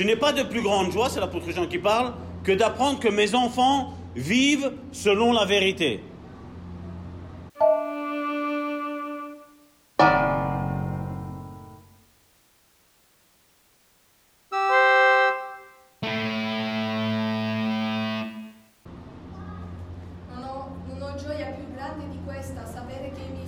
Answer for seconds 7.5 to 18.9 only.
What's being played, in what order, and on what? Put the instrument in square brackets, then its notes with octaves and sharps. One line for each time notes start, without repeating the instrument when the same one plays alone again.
[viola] D4 [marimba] D#5 E5 A5
[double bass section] F#1 C4 [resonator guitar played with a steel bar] A2 D#3 G#5 [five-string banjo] D5 [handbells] F#5
[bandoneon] G4 E6
[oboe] C5
[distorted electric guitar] A3 E4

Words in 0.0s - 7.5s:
n'ai pas de plus grande joie, c'est l'apôtre Jean qui parle, que d'apprendre que mes enfants vivent selon la vérité.